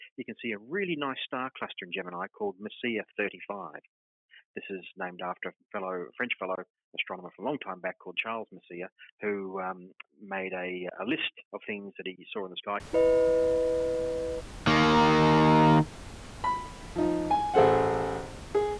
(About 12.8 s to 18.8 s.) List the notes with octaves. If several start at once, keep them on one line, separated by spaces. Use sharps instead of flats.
E4 B4 D#5
D#3 A#3
B5
F3 D#4
G#5
A1 G#4 A4 C5 F#5
G#4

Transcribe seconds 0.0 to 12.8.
you can see a really nice star cluster in Gemini called Messier 35. This is named after a fellow French fellow astronomer from a long time back called Charles Messier, who um, made a, a, list of things that he saw in the sky.